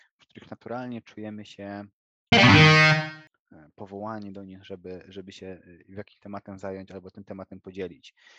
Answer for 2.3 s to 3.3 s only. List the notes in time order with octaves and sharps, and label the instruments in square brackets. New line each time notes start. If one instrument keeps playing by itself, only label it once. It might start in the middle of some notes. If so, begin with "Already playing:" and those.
[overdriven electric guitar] A#3
G3
B2
G2
D#3